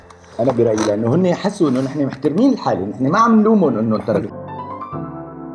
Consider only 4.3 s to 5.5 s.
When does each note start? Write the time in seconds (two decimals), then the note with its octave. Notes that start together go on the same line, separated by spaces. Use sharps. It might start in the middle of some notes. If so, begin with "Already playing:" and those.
Already playing: G1 G2 F#3 C4
4.48 A5
4.58 B5
4.70 C6
4.81 D6
4.92 D2 C3 E3 E6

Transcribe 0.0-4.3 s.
أنا برأيي لأنه هن حسوا إنه نحن محترمين الحالة نحن ما عم نلومهم إنه تركوا